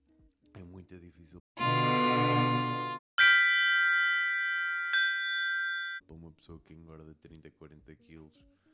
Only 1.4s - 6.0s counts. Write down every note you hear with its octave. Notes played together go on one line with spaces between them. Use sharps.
B2 D3 F4
F6 G6 B6 D7
G6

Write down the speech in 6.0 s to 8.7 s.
para uma pessoa que engorda 30, 40 quilos